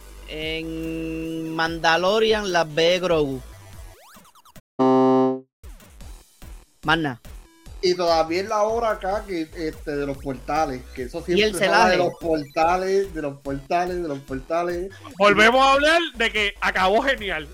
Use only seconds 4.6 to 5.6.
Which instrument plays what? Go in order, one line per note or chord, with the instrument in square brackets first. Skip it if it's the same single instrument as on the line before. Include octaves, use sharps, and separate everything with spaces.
[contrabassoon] C3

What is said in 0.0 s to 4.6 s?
En Mandalorian las ve Grogu.